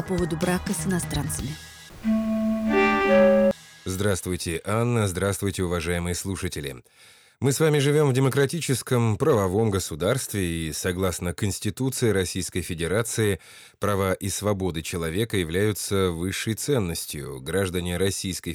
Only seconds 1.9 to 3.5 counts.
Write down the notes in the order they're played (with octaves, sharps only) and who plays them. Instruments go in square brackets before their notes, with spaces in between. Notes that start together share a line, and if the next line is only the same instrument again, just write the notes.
[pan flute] A3
[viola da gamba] D4 G4
[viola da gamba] G#3 [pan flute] C#5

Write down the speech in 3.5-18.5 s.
Здравствуйте, Анна, здравствуйте, уважаемые слушатели. Мы с вами живем в демократическом правовом государстве, и согласно Конституции Российской Федерации, права и свободы человека являются высшей ценностью. Граждане Российской